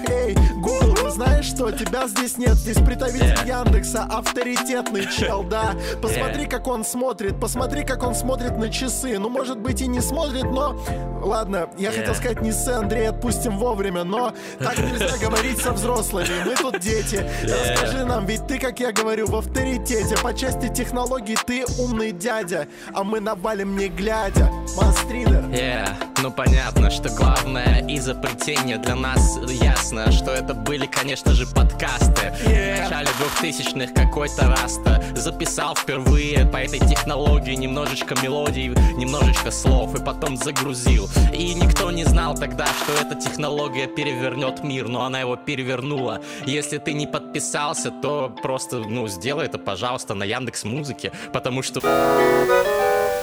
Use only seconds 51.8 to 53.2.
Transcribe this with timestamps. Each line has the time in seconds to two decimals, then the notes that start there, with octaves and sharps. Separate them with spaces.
51.84 C#3 E3 B3 G#4 D#6 F6
52.18 F#4 F#5 A6
52.49 F#3 B4 D#6
52.65 G#3 D5
52.79 B4 D5 G5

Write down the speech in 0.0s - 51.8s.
Эй, Google, ты знаешь что? Тебя здесь нет, здесь представитель. Яндекса, авторитетный чел, да. Посмотри, как он смотрит, посмотри, как он смотрит на часы. Ну, может быть, и не смотрит, но... Ладно, я yeah. хотел сказать не с Андрей, отпустим вовремя, но так нельзя говорить со взрослыми. Мы тут дети. Yeah. Расскажи нам, ведь ты, как я говорю, в авторитете. По части технологий ты умный дядя, а мы навалим не глядя. Мастридер. Yeah. Ну понятно, что главное изобретение для нас ясно, что это были, конечно же, подкасты. Yeah. В начале двухтысячных какой-то раста записал впервые по этой технологии немножечко мелодий, немножечко слов и потом загрузил. И никто не знал тогда, что эта технология перевернет мир, но она его перевернула. Если ты не подписался, то просто, ну, сделай это, пожалуйста, на Яндекс Музыке, потому что